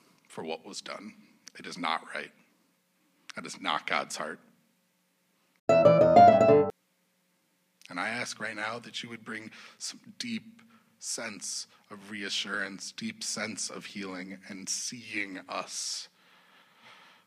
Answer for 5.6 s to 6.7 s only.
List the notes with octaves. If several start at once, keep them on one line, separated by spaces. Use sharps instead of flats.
E2 E5
E3 D5
E2 D#5
G2 F5
E5
G2
E5
D3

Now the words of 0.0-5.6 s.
for what was done. It is not right. That is not God's heart.